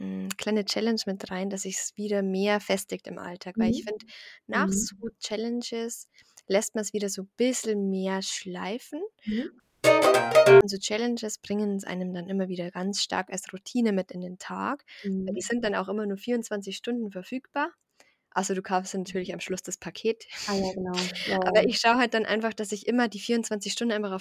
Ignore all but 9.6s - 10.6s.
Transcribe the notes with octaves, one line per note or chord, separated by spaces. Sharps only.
D#4 A4 D5 D#5
E4 G4 C5 D#5
A#2 G5
A#4 D#5
C3 A3 A#3